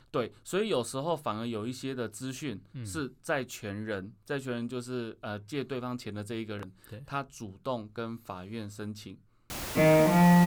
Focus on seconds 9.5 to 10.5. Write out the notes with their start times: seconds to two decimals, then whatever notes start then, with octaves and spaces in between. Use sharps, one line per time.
9.76 D#3
10.09 F3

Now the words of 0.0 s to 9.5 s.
对，所以有时候反而有一些的资讯是债权人，债权、嗯、人就是呃借对方钱的这一个人，他主动跟法院申请，